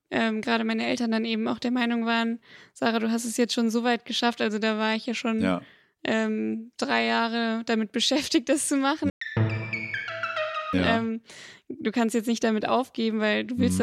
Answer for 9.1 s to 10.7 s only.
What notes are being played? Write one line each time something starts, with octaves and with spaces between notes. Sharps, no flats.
A6
A2
D7
C#7
G6
E5
E6
D#5
D#6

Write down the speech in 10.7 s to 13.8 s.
Ähm, du kannst jetzt nicht damit aufgeben, weil du willst mhm.